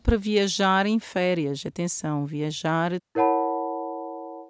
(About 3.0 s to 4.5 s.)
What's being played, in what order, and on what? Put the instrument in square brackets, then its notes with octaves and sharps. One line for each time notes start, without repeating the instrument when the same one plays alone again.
[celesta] E4 A#4 C#5 F#5 A5 B5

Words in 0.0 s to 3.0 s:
para viajar em férias, atenção, viajar